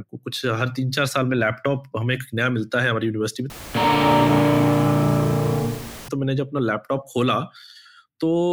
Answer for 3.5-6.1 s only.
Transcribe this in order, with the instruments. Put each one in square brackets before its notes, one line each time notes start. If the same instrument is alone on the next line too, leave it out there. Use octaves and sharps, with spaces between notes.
[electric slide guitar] A#2 D3 C#5 A#5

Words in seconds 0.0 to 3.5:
कुछ हर तीन चार साल में लैपटॉप हमें एक नया मिलता है हमारी यूनिवर्सिटी में